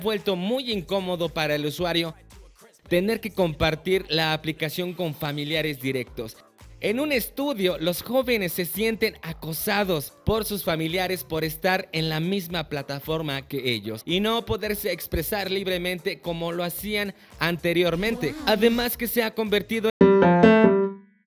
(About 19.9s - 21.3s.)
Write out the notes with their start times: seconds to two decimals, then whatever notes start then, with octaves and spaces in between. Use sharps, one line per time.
20.01 G3
20.22 F3
20.43 A3
20.64 G3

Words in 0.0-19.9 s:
vuelto muy incómodo para el usuario tener que compartir la aplicación con familiares directos. En un estudio, los jóvenes se sienten acosados por sus familiares por estar en la misma plataforma que ellos y no poderse expresar libremente como lo hacían anteriormente. Además que se ha convertido